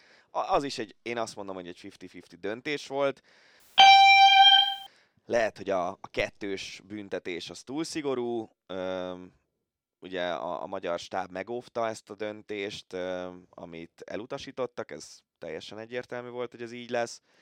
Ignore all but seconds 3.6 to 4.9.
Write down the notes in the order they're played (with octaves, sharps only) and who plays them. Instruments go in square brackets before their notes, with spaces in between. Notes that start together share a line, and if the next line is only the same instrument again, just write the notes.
[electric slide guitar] G5